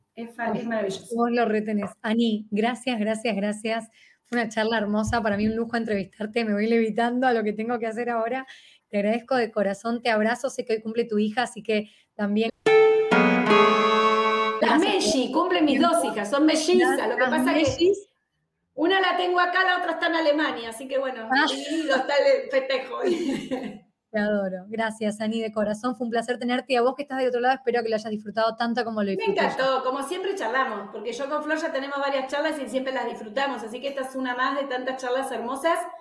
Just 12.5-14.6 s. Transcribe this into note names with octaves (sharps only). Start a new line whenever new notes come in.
A4 G5
F#3 G#3 A#3 B3
G#3 A3 G#4 C#5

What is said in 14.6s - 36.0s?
Las Melli, cumplen mis dos hijas, son mellizas. Lo que pasa es que una la tengo acá, la otra está en Alemania, así que bueno, ah. está el festejo. Te adoro. Gracias, Ani, de corazón. Fue un placer tenerte. Y a vos que estás de otro lado, espero que lo hayas disfrutado tanto como lo disfruté. Me encantó. Como siempre charlamos, porque yo con Flor ya tenemos varias charlas y siempre las disfrutamos. Así que esta es una más de tantas charlas hermosas